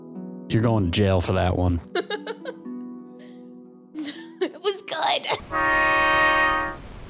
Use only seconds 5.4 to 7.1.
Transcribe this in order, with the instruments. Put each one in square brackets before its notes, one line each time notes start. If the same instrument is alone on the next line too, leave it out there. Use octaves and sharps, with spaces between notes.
[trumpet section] D#4 F4 G4 C#5 D#5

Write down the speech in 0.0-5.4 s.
You're going to jail for that one. It was good.